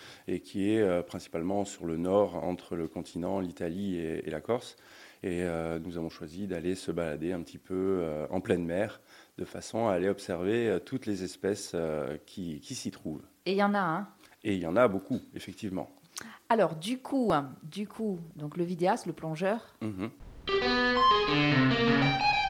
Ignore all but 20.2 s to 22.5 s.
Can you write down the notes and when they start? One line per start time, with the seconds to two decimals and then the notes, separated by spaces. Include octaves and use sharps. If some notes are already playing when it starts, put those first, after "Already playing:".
20.49 G4
20.62 B3
20.97 C6
21.11 G#4
21.28 D3
21.51 C3
21.71 A#3
21.87 C#3
22.02 G5
22.21 G#5
22.33 G5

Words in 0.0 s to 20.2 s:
et qui est principalement sur le nord entre le continent, l'Italie et, la Corse. Et nous avons choisi d'aller se balader un petit peu en pleine mer de façon à aller observer toutes les espèces qui, qui s'y trouvent. Et il y en a un Et il y en a beaucoup, effectivement. Alors, du coup, du coup donc le vidéaste, le plongeur, mhm.